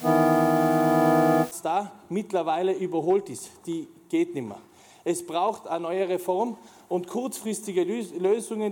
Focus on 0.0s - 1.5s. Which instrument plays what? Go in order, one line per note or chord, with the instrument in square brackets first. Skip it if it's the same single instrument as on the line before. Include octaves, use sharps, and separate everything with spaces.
[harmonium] D#3 E3 B3